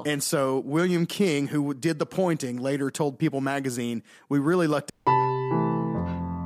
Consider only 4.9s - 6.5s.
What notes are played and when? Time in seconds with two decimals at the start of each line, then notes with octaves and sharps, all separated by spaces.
5.07 C3 A5 B5
5.51 E3 A3
5.95 F2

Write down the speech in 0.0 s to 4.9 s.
and so William King, who did the pointing, later told People magazine, "We really lucked